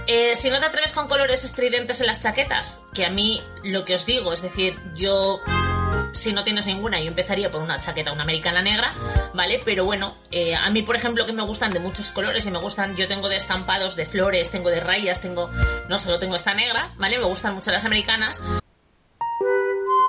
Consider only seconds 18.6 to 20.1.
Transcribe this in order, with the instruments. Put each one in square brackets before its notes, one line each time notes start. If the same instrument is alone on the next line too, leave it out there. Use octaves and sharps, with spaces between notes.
[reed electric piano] A#5
[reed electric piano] G4 [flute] B4
[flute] C6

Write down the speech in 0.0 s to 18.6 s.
Si no te atreves con colores estridentes en las chaquetas, que a mí lo que os digo, es decir, yo si no tienes ninguna, yo empezaría por una chaqueta, una americana negra, ¿vale? Pero bueno, eh, a mí, por ejemplo, que me gustan de muchos colores y me gustan, yo tengo de estampados, de flores, tengo de rayas, tengo, no solo tengo esta negra, ¿vale? Me gustan mucho las americanas.